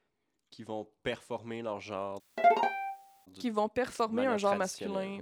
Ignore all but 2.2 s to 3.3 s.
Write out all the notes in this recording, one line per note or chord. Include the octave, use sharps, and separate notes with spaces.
E5
F5
A4
A#5
G5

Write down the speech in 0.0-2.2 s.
qui vont performer leur genre.